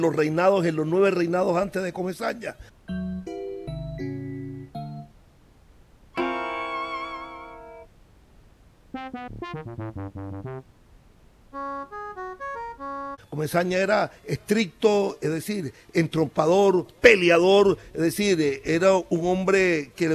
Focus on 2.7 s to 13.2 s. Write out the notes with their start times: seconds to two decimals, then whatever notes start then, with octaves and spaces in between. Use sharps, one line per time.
2.88 D#2 F#3 E5 G6
3.27 E4 G4 B4 F5
3.67 A1 C3 D#3 E5
3.98 A2 C#3 C#4 F#4 B6
4.75 D3 A3 F5
6.17 C4 E4 F4 A#4 F5 G#5 C#6
8.94 C4
9.14 B3
9.28 D1
9.42 F4
9.54 D#3
9.65 A#2
9.78 A2
9.96 G2
10.15 G2
10.30 G2
10.44 C3
11.53 C#4
11.92 G#4
12.16 F#4
12.40 C#5
12.55 A#4
12.79 C#4